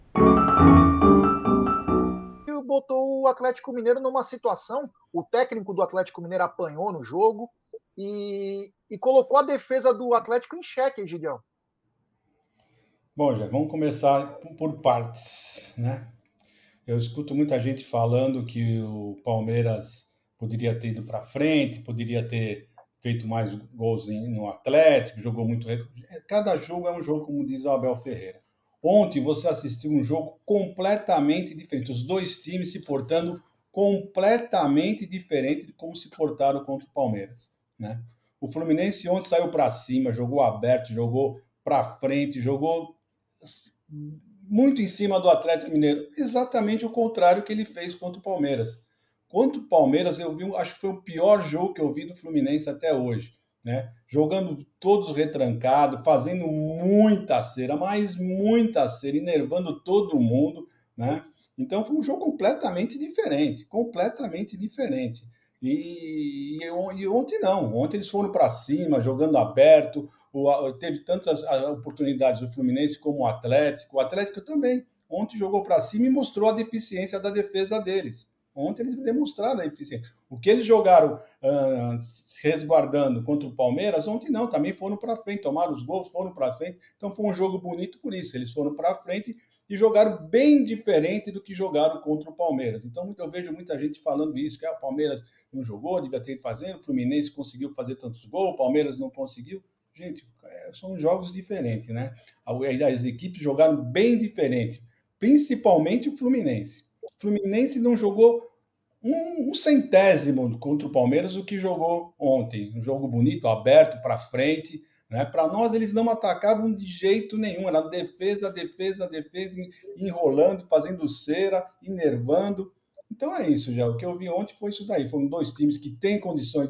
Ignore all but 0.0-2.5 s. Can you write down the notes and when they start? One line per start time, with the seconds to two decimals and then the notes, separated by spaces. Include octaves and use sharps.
0.15 C#2 C#3 F#3 A3 C#6
0.26 D6
0.37 E6
0.48 E6
0.57 F#1 E2 C#3 D6
0.67 C#6
0.77 D6
1.02 D2 C#3 G3 D6
1.23 E6
1.45 C#2 B2 G3 D6
1.66 E6
1.88 B1 B2 F#3 D6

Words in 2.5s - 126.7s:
e botou o Atlético Mineiro numa situação. O técnico do Atlético Mineiro apanhou no jogo e, e colocou a defesa do Atlético em xeque, Gideão. Bom, já vamos começar por partes, né? Eu escuto muita gente falando que o Palmeiras poderia ter ido para frente, poderia ter feito mais gols no Atlético, jogou muito. Cada jogo é um jogo, como diz o Abel Ferreira. Ontem você assistiu um jogo completamente diferente, os dois times se portando completamente diferente de como se portaram contra o Palmeiras. Né? O Fluminense ontem saiu para cima, jogou aberto, jogou para frente, jogou muito em cima do Atlético Mineiro. Exatamente o contrário que ele fez contra o Palmeiras. Contra o Palmeiras, eu vi, acho que foi o pior jogo que eu vi do Fluminense até hoje. Né? Jogando todos retrancados, fazendo muita cera, mas muita cera, enervando todo mundo. Né? Então foi um jogo completamente diferente, completamente diferente. E, e, e, ontem não, ontem eles foram para cima, jogando aberto. O, teve tantas oportunidades o Fluminense como o Atlético. O Atlético também. Ontem jogou para cima e mostrou a deficiência da defesa deles. Ontem eles demonstraram a eficiência. O que eles jogaram uh, resguardando contra o Palmeiras, ontem não, também foram para frente, tomaram os gols, foram para frente. Então foi um jogo bonito por isso. Eles foram para frente e jogaram bem diferente do que jogaram contra o Palmeiras. Então eu vejo muita gente falando isso, que ah, o Palmeiras não jogou, devia ter fazendo, o Fluminense conseguiu fazer tantos gols, o Palmeiras não conseguiu. Gente, é, são jogos diferentes, né? As equipes jogaram bem diferente, principalmente o Fluminense. O Fluminense não jogou um, um centésimo contra o Palmeiras o que jogou ontem. Um jogo bonito, aberto, para frente. Né? Para nós, eles não atacavam de jeito nenhum. Era defesa, defesa, defesa, enrolando, fazendo cera, enervando. Então é isso, já. O que eu vi ontem foi isso daí. Foram dois times que têm condições